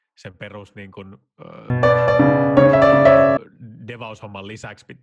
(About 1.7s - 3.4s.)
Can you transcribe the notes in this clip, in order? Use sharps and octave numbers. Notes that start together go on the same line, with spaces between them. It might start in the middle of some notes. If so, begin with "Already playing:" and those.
Already playing: B2
B3 D5
D5
C#3
C#3 C#5
E5
D5
C#3
C#5 E5